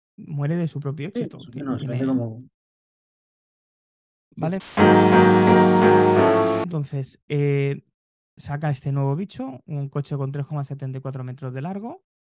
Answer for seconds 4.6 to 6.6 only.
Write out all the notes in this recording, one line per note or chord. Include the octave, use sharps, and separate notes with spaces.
G#2 D#3 F#3 A#3
G#2 D#3 F#3 A#3
G#2 D#3 F#3 A#3
G#2 D#3 F#3 A#3
A2 F3 A3 C#4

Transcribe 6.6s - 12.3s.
entonces eh, saca este nuevo bicho, un coche con 3,74 metros de largo.